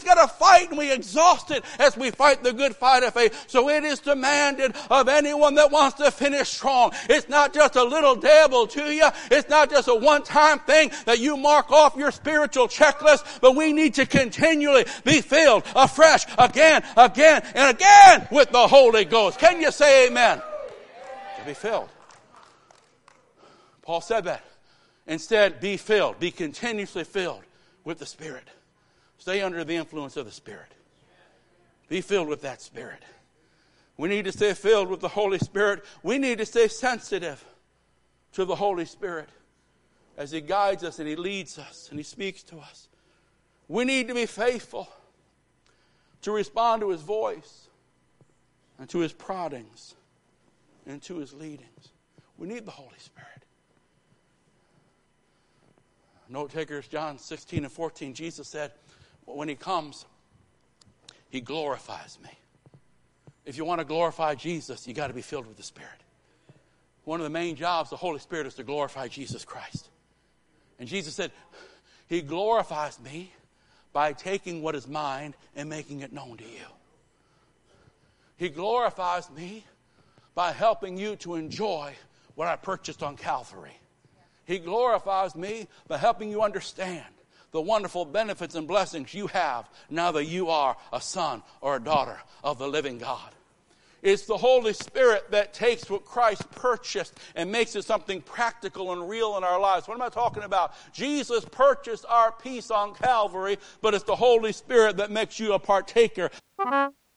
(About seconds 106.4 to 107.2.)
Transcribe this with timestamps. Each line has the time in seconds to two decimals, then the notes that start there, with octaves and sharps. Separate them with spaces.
106.59 G4
106.65 B3
106.71 C#4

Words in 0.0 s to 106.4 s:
got to fight and we exhaust it as we fight the good fight of faith. So it is demanded of anyone that wants to finish strong. It's not just a little dabble to you. It's not just a one-time thing that you mark off your spiritual checklist, but we need to continually be filled afresh again, again, and again with the Holy Ghost. Can you say amen? To be filled. Paul said that. Instead, be filled, be continuously filled with the Spirit. Stay under the influence of the Spirit. Be filled with that Spirit. We need to stay filled with the Holy Spirit. We need to stay sensitive to the Holy Spirit as He guides us and He leads us and He speaks to us. We need to be faithful to respond to His voice and to His proddings and to His leadings. We need the Holy Spirit. Note takers, John 16 and 14, Jesus said, when He comes, He glorifies me. If you want to glorify Jesus, you got to be filled with the Spirit. One of the main jobs of the Holy Spirit is to glorify Jesus Christ. And Jesus said, He glorifies me by taking what is mine and making it known to you. He glorifies me by helping you to enjoy what I purchased on Calvary. He glorifies me by helping you understand the wonderful benefits and blessings you have now that you are a son or a daughter of the living God. It's the Holy Spirit that takes what Christ purchased and makes it something practical and real in our lives. What am I talking about? Jesus purchased our peace on Calvary, but it's the Holy Spirit that makes you a partaker